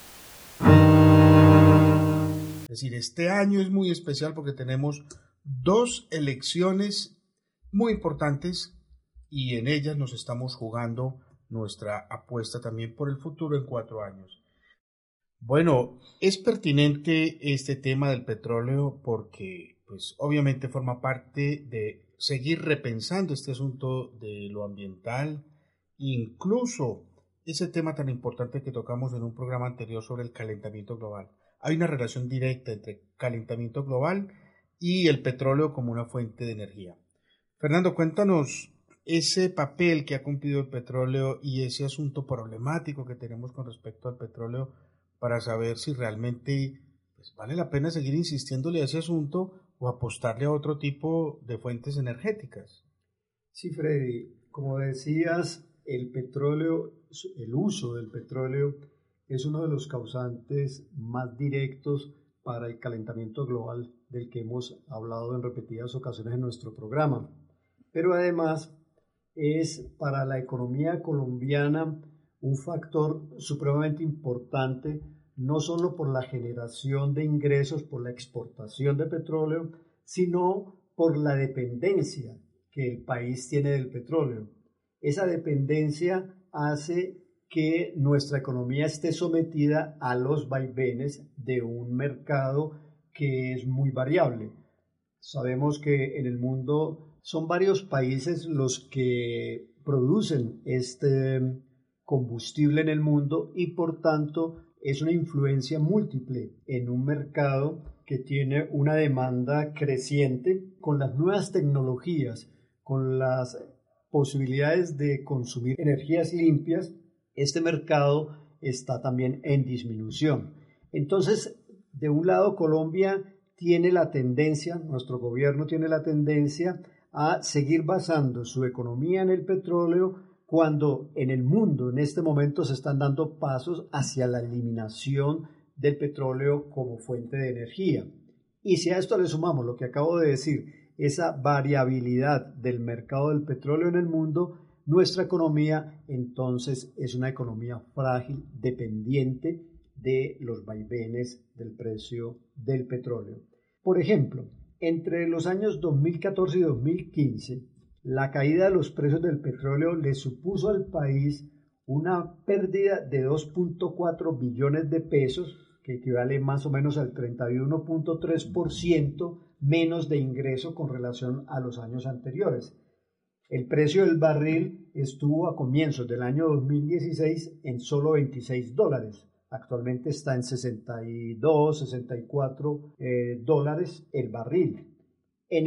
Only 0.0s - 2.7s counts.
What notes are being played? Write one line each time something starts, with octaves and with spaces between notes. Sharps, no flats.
G2 D#3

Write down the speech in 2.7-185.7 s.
decir, este año es muy especial porque tenemos dos elecciones muy importantes y en ellas nos estamos jugando nuestra apuesta también por el futuro en cuatro años. Bueno, es pertinente este tema del petróleo porque, pues, obviamente forma parte de seguir repensando este asunto de lo ambiental, incluso ese tema tan importante que tocamos en un programa anterior sobre el calentamiento global. Hay una relación directa entre calentamiento global y el petróleo como una fuente de energía. Fernando, cuéntanos ese papel que ha cumplido el petróleo y ese asunto problemático que tenemos con respecto al petróleo para saber si realmente pues, vale la pena seguir insistiéndole a ese asunto o apostarle a otro tipo de fuentes energéticas. Sí, Freddy, como decías, el petróleo, el uso del petróleo es uno de los causantes más directos para el calentamiento global del que hemos hablado en repetidas ocasiones en nuestro programa. Pero además es para la economía colombiana un factor supremamente importante, no solo por la generación de ingresos, por la exportación de petróleo, sino por la dependencia que el país tiene del petróleo. Esa dependencia hace que nuestra economía esté sometida a los vaivenes de un mercado que es muy variable. Sabemos que en el mundo son varios países los que producen este combustible en el mundo y por tanto es una influencia múltiple en un mercado que tiene una demanda creciente con las nuevas tecnologías, con las posibilidades de consumir energías limpias, este mercado está también en disminución. Entonces, de un lado, Colombia tiene la tendencia, nuestro gobierno tiene la tendencia a seguir basando su economía en el petróleo cuando en el mundo en este momento se están dando pasos hacia la eliminación del petróleo como fuente de energía. Y si a esto le sumamos lo que acabo de decir, esa variabilidad del mercado del petróleo en el mundo, nuestra economía entonces es una economía frágil, dependiente de los vaivenes del precio del petróleo. Por ejemplo, entre los años 2014 y 2015, la caída de los precios del petróleo le supuso al país una pérdida de 2.4 billones de pesos, que equivale más o menos al 31.3% menos de ingreso con relación a los años anteriores. El precio del barril estuvo a comienzos del año 2016 en solo 26 dólares. Actualmente está en 62, 64 eh, dólares el barril. En